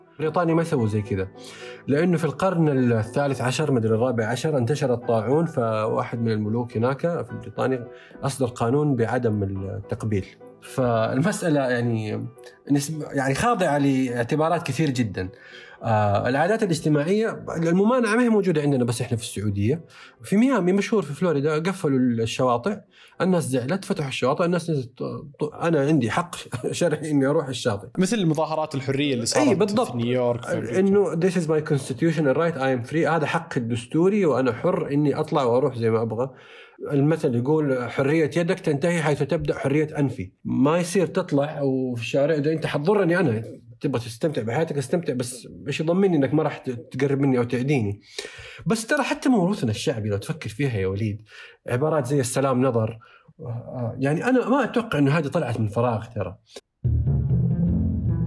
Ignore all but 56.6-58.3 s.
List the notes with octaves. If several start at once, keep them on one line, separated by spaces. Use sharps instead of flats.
D#2 A#2
D2 C#3
B2 E3 F3
G1 D2 F3
C2 F2 A2
A#2 E3